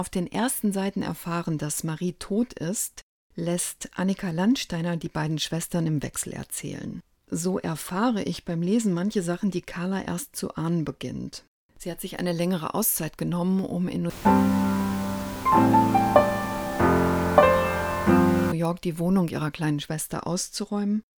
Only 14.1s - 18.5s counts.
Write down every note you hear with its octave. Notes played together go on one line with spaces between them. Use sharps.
G2 G3 C4 A5
C6
A1 A2 G3 C4 A5
A5
G5
D5
F1 F2 C3 F3
D5
C5
G2 F3 C4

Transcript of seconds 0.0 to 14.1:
auf den ersten Seiten erfahren, dass Marie tot ist, lässt Annika Landsteiner die beiden Schwestern im Wechsel erzählen. So erfahre ich beim Lesen manche Sachen, die Carla erst zu ahnen beginnt. Sie hat sich eine längere Auszeit genommen, um in New